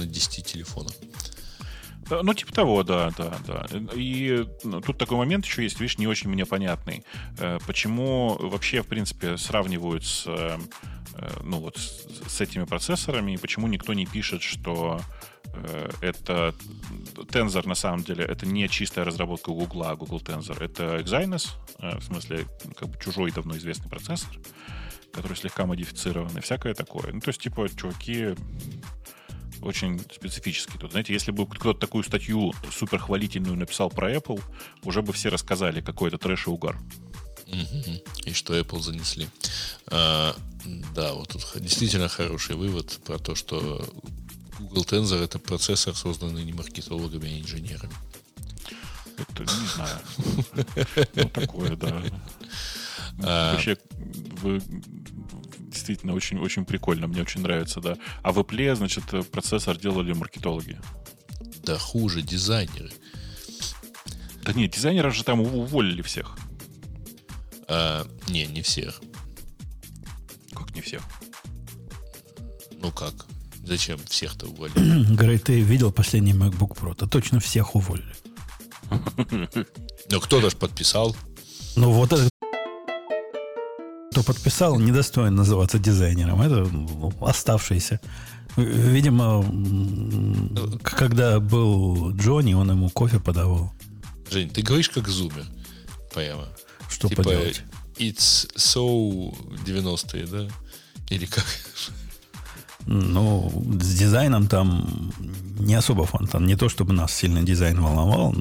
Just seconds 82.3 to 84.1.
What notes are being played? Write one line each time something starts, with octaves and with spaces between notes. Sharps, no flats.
A4
E5
F4
F4 E5
A4 D#5
A4 D5
A#4
E4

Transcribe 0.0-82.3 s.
на 10 телефонах. Ну, типа того, да, да, да. И ну, тут такой момент еще есть, видишь, не очень мне понятный. Э, почему вообще, в принципе, сравнивают с, э, ну, вот, с этими процессорами, и почему никто не пишет, что Э, это Tensor, на самом деле, это не чистая разработка Google, а Google Tensor. Это Exynos, э, в смысле, как бы чужой давно известный процессор, который слегка модифицирован и всякое такое. Ну, то есть, типа, чуваки очень специфический. Тут, знаете, если бы кто-то такую статью суперхвалительную написал про Apple, уже бы все рассказали, какой это трэш и угар. И что Apple занесли. А, да, вот тут действительно хороший вывод про то, что Google Tensor это процессор, созданный не маркетологами, а инженерами. Это не знаю. Ну, такое, да. А. Вообще, вы действительно очень, очень прикольно. Мне очень нравится, да. А в Apple, значит, процессор делали маркетологи. Да хуже, дизайнеры. Да нет, дизайнеров же там уволили всех. А, не, не всех. Как не всех? Ну как? Зачем всех-то уволили? Грей, ты видел последний MacBook Pro? То точно всех уволили. Ну, кто-то же подписал. Ну, вот этот,